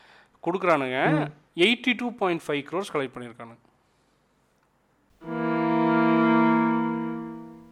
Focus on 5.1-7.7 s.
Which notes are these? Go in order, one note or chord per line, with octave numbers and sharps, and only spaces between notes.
E3 A#3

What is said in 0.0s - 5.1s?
கொடுக்குறானுங்க. Eighty two point five crores collect பண்ணியிருக்கானுங்க